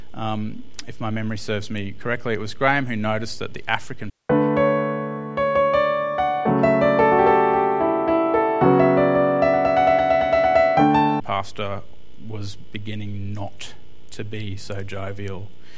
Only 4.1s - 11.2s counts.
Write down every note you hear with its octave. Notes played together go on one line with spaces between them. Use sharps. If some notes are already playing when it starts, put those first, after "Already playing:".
D3 A3 B4
C#5
C#5
C#5
D5
F#5
C#3 F#3 A3
E5
D5
A4
F#4
G4
A4
G4
E4
E4
A4
C#3 F#3 B3 F#4
E5
D5
D5
E5
F#5
E5
F#5
E5
F#5
E5
F#5
E5
F#5
E5
D3 A3 G5
A5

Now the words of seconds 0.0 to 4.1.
um, if my memory serves me correctly, it was Graham who noticed that the African